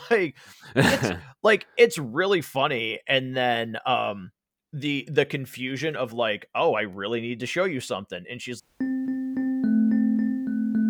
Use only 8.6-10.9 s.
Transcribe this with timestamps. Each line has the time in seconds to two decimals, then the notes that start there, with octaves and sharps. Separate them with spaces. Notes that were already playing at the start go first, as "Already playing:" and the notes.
8.81 C4
9.08 C4
9.37 C4
9.64 A3
9.91 C4
10.19 C4
10.47 A3
10.75 A3